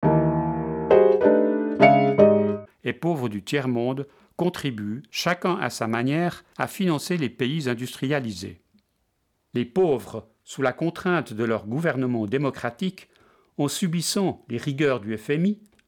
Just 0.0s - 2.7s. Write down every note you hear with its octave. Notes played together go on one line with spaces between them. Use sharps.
D#2 D#3 E3 A#3
G3 F#4 G#4 C5 D#5
A3 D4 D#4 G4 B4
C#3 G#3 D4 E5 F5 C#7
G#2 G#3 G4 D5 D#5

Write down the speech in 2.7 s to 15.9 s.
et pauvres du tiers-monde contribuent, chacun à sa manière, à financer les pays industrialisés. Les pauvres, sous la contrainte de leur gouvernement démocratique, en subissant les rigueurs du FMI,